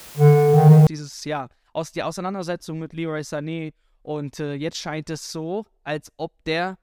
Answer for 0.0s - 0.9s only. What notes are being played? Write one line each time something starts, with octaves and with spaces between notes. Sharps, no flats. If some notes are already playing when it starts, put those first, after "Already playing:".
D3
D#3
D#3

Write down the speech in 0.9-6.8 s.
dieses, ja, aus die Auseinandersetzung mit Leroy Sané und äh, jetzt scheint es so, als ob der